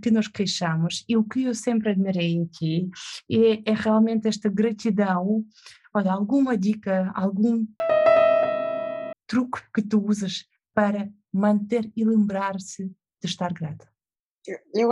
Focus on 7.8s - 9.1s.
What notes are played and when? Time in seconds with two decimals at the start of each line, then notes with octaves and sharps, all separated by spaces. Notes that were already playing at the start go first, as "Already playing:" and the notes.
Already playing: E5
7.89 D#5
8.06 E5
8.16 D#5
8.43 E5